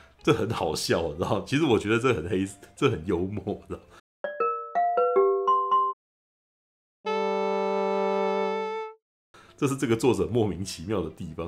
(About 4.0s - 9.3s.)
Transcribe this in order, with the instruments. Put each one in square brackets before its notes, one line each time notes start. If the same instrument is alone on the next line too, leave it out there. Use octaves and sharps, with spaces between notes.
[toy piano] D5
A#4
F5
B4
G4
C6
C6
[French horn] G3 [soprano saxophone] A4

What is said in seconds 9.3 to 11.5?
这是这个作者莫名其妙的地方。